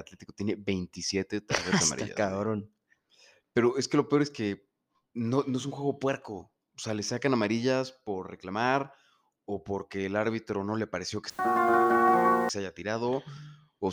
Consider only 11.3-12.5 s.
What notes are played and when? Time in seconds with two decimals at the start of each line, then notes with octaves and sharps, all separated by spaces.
11.39 F#4
11.44 A#2
11.56 F4
11.68 A#2
11.73 F#4
11.90 A#2 F#4
12.07 F#4
12.13 F3
12.25 F#4